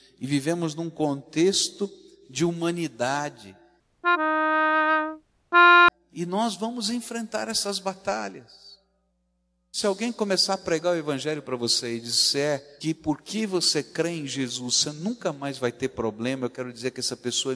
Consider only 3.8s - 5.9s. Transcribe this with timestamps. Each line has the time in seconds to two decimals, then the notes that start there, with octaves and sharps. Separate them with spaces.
4.05 F4
4.17 D#4
5.54 F4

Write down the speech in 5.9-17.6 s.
e nós vamos enfrentar essas batalhas. Se alguém começar a pregar o Evangelho para você e disser que porque você crê em Jesus você nunca mais vai ter problema, eu quero dizer que essa pessoa é